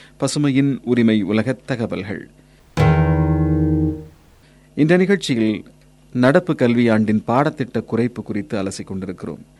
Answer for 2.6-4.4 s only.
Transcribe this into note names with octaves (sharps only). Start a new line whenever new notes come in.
E2 D#3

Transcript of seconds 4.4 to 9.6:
இந்த நிகழ்ச்சியில் நடப்பு கல்வியாண்டின் பாடத்திட்ட குறைப்பு குறித்து அலசிக் கொண்டிருக்கிறோம்